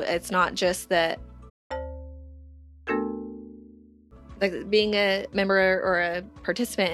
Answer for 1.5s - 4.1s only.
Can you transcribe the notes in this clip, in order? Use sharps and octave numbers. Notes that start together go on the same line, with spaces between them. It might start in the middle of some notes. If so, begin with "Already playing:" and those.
D2 C5 A5
A3 B3 D4 F#4 A4 A#4